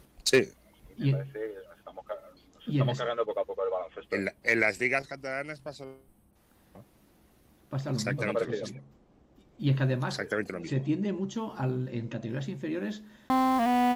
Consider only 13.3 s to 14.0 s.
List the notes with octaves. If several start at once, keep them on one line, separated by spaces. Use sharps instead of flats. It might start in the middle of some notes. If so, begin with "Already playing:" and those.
Already playing: C4
A#3
B3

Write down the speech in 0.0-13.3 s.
Sí. Y me parece que nos estamos, estamos cargando poco a poco el baloncesto. En, las ligas catalanas pasa, pasa lo mismo. Y es que además se tiende mucho al, en categorías inferiores